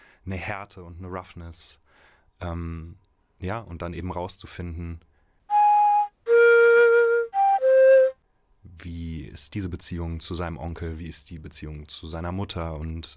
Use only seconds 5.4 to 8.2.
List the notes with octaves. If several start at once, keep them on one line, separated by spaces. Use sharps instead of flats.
G#5
A#4
G5
C5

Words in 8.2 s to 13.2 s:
wie ist diese Beziehung zu seinem Onkel, wie ist die Beziehung zu seiner Mutter und